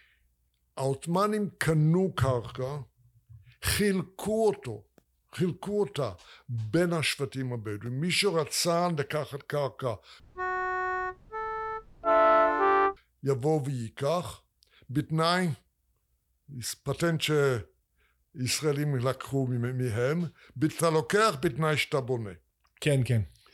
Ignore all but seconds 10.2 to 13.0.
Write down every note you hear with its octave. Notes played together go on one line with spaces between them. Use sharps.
F#4
A4
D4 F4 A4 E5
G4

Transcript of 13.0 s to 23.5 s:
יבוא וייקח, בתנאי, פטנט שישראלים לקחו מהם, אתה לוקח בתנאי שאתה בונה. כן, כן.